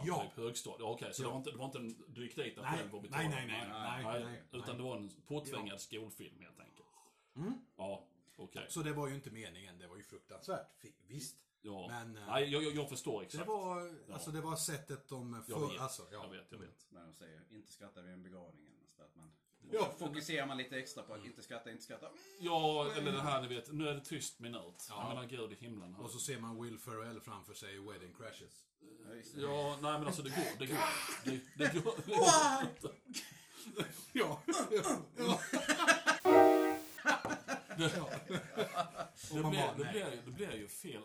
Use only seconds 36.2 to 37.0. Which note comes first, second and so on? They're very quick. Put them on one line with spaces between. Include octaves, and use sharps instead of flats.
F#4 D#4 A#4 E5 G4